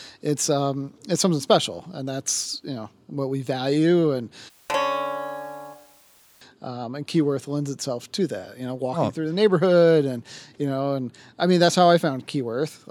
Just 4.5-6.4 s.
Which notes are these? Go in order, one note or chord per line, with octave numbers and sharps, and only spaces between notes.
D3 C#4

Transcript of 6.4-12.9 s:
Um, and Keyworth lends itself to that, you know, walking Oh. through the neighborhood and, you know, and I mean, that's how I found Keyworth.